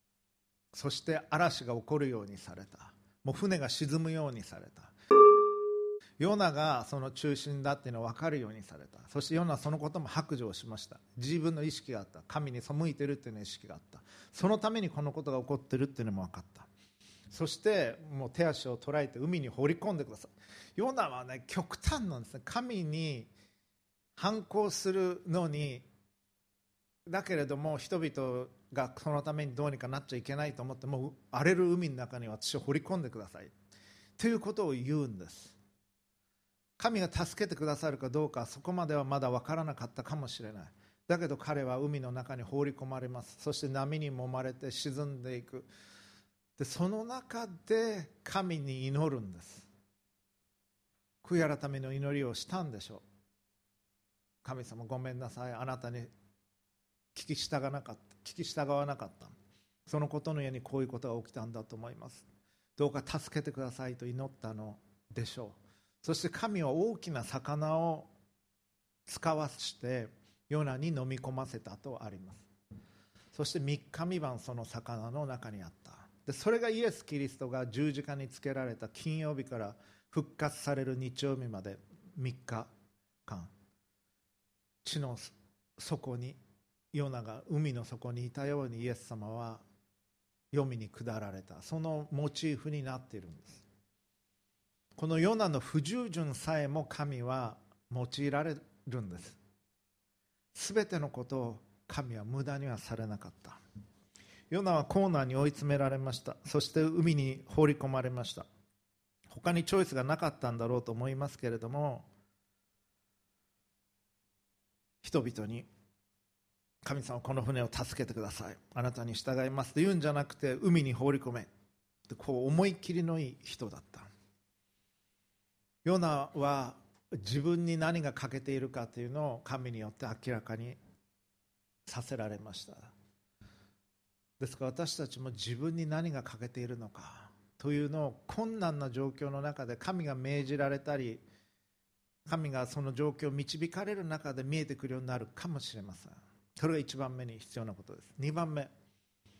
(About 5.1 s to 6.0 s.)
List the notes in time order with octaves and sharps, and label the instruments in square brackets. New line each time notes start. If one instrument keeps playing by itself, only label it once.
[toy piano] G#4